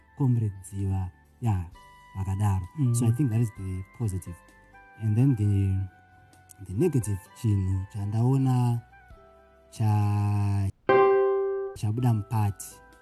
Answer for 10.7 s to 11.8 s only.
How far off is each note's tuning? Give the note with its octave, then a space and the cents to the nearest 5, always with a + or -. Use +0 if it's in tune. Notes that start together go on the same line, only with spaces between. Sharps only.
G4 +0 C5 +0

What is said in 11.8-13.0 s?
chabuda mupati